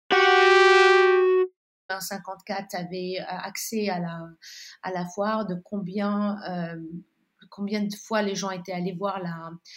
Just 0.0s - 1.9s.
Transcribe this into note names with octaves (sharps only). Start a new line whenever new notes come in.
F#4 G4 F#5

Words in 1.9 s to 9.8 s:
154 avaient accès à la à la foire, de combien combien de fois les gens étaient allés voir la,